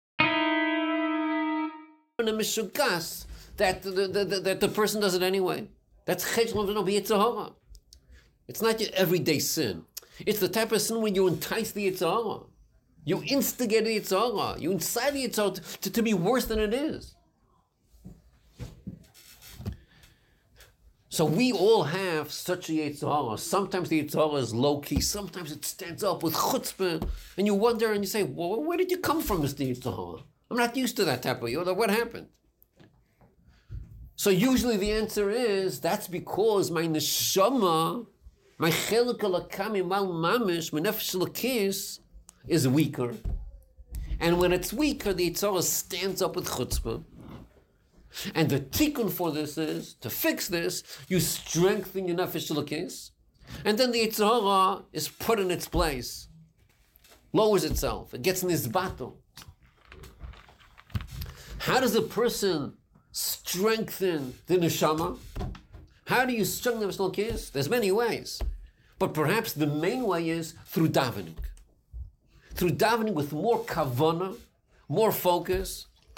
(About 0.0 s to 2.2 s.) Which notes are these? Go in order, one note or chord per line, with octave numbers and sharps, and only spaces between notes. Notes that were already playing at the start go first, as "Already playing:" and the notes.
D#4 E4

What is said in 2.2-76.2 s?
in a Mishugas that the, the, the, that the person does it anyway. That's Cheshlam Yetzer Hara. It's not your everyday sin. It's the type of sin when you entice the Yetzer Hara. You instigate the Yetzer Hara. You incite the Yetzer Hara to, to, be worse than it is. So we all have such a Yetzer Hara. Sometimes the Yetzer Hara is low key. Sometimes it stands up with chutzpah, and you wonder and you say, "Well, where did you come from, Mr. Yetzer Hara? I'm not used to that type of Yoda. What happened?" So usually the answer is that's because my neshama, my chelik alakami mal mamish, my nefesh Elokis, is weaker. And when it's weaker, the Yetzer Hara stands up with chutzpah. And the tikkun for this is, to fix this, you strengthen your nefesh case, and then the Yetzer Hara is put in its place, lowers itself, it gets in this battle. How does a person strengthen the neshama? How do you strengthen the nefesh? There's many ways, but perhaps the main way is through davening through davening with more kavana, more focus.